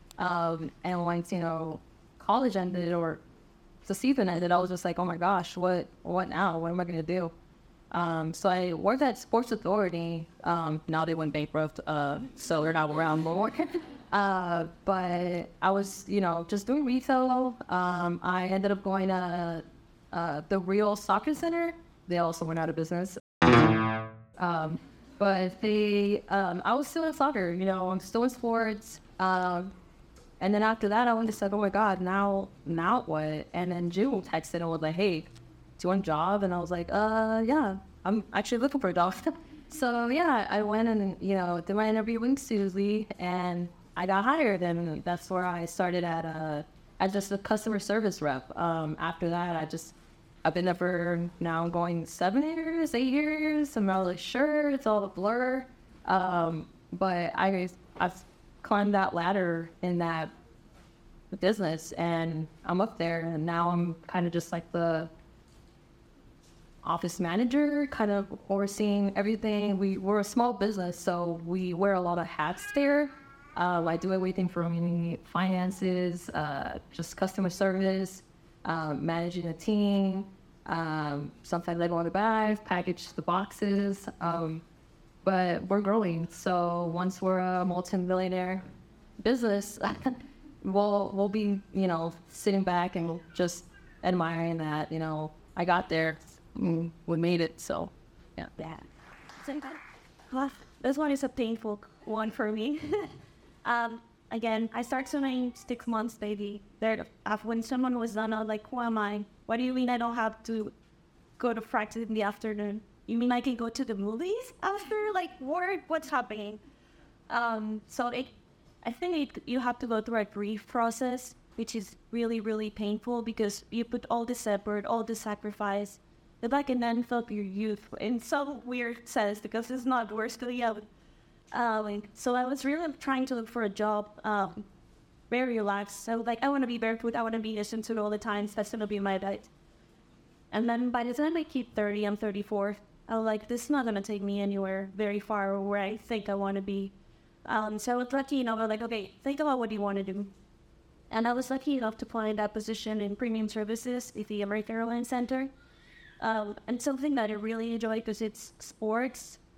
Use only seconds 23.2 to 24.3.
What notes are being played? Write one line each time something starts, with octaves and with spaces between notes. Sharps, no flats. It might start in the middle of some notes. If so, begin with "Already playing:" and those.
E2
B2
A#2
D#3
A2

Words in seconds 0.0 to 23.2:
Um, and once, you know, college ended or the season ended, I was just like, oh my gosh, what, what now? What am I going to do? Um, so I worked at Sports Authority. Um, now they went bankrupt, uh, so they're not around more. uh, but I was, you know, just doing retail. Um, I ended up going to uh, the Real Soccer Center. They also went out of business.